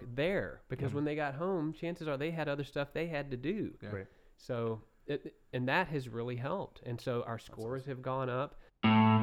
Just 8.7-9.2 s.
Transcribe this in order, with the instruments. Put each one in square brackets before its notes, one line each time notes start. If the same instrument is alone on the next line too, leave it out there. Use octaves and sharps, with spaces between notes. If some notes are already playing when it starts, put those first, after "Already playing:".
[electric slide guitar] A2